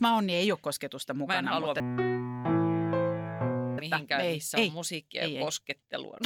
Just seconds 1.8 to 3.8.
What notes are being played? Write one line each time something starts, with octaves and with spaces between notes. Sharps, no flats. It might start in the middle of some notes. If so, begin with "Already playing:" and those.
Already playing: B2
F#4
A2 E3
C5
B2 C5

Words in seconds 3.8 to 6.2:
että mihinkään, ei, missä ei, on musiikkia ei, ja ei. koskettelua.